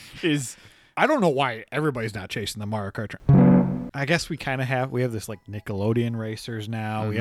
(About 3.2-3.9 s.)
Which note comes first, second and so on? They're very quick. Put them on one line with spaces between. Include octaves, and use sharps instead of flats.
C#3 F#3 B3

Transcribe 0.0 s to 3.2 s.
is I don't know why everybody's not chasing the Mario Kart.